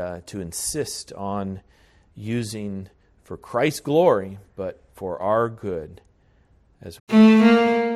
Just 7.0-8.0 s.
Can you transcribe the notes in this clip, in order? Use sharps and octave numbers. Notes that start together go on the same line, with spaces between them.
A3
A#3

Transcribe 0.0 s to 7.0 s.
uh, to insist on using for Christ's glory, but for our good as